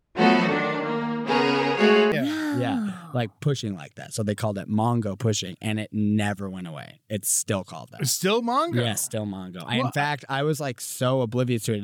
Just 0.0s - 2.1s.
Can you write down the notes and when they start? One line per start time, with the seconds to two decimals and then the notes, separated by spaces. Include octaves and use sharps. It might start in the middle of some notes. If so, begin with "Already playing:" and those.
0.15 F3 F#3 A3 B3 F#4 A4
0.48 D#3 D4
0.85 A#3
1.26 C#3 B3 G#4 A#4
1.77 G#3 A3 F#4 G#4 C#5 F5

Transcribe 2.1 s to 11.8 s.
yeah, like pushing like that. So they called it Mongo pushing, and it never went away. It's still called that. It's still Mongo. Yeah, still Mongo. I, in fact, I was like so oblivious to it.